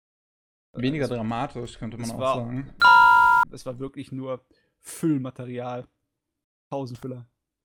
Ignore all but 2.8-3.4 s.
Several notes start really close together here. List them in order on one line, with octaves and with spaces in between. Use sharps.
F6 B5 A#5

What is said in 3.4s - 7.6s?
Es war wirklich nur Füllmaterial. Tausendfüller.